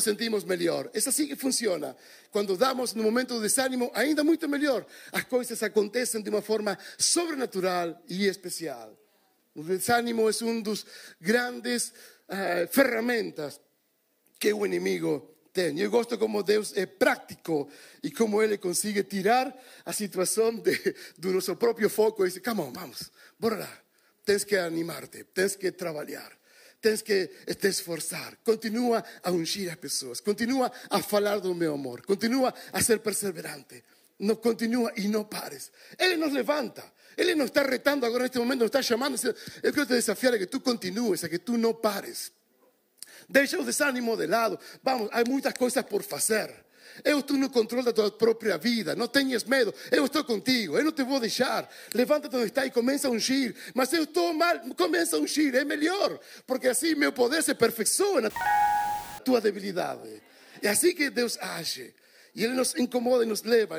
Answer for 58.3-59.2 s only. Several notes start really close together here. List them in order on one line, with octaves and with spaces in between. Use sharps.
A#5 F#5 G#5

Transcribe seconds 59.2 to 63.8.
tua debilidade. É assim que Deus age. E Ele nos incomoda e nos leva